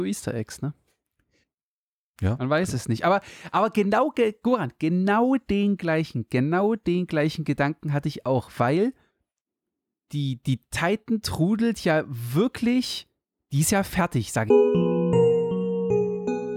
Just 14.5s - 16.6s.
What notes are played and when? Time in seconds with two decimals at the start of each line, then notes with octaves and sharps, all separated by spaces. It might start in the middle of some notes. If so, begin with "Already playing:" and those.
Already playing: B3 G#4 B4
14.75 F3
15.13 B2 A#4
15.51 F#3
15.90 B2 G#4
16.27 B3 G#4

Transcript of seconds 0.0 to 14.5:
Easter Eggs, ne? Ja. Man weiß es nicht. Aber, aber genau, Goran, genau den gleichen, genau den gleichen Gedanken hatte ich auch, weil die, die Titan trudelt ja wirklich, die ist ja fertig, sage